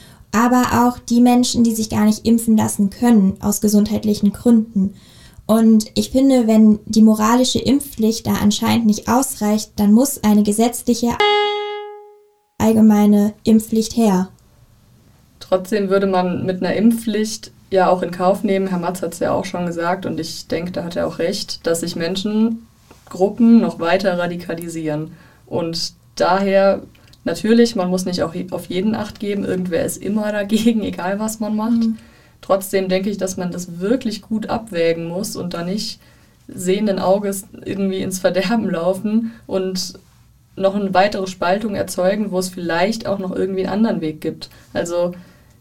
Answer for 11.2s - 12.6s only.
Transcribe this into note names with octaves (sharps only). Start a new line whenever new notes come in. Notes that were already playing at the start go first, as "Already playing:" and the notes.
Already playing: G#4